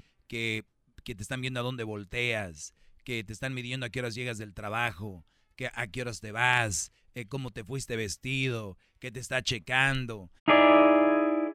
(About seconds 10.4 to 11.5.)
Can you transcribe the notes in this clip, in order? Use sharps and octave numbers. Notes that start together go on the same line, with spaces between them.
D#4 E4 G#4 D5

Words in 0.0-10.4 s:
que, que te están viendo a dónde volteas, que te están midiendo a qué horas llegas del trabajo, que a qué horas te vas, eh, cómo te fuiste vestido, que te está checando,